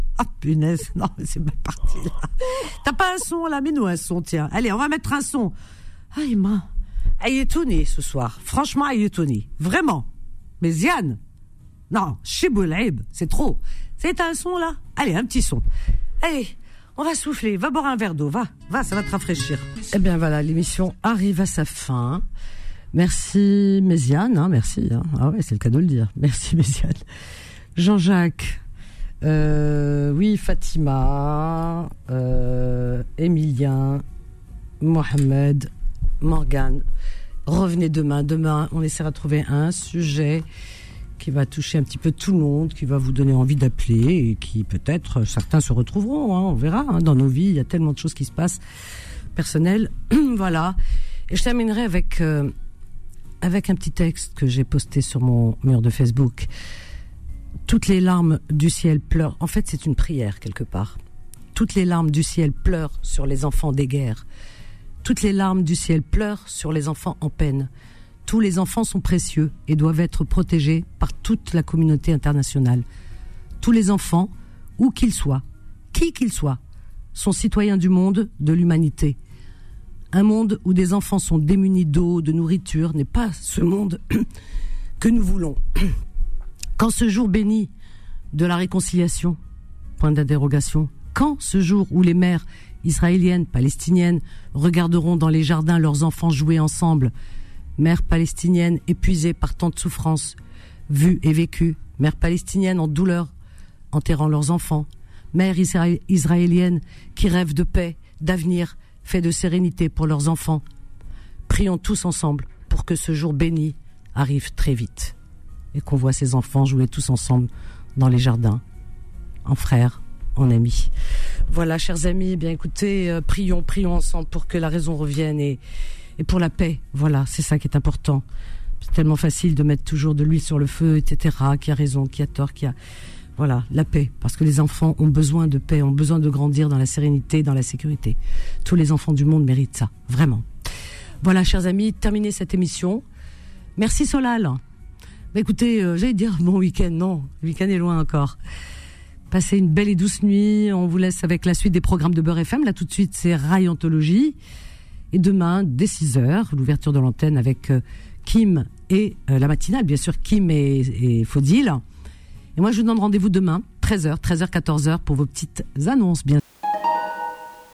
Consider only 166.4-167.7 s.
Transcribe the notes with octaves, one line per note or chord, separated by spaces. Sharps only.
G#5
D#5
A#5
B4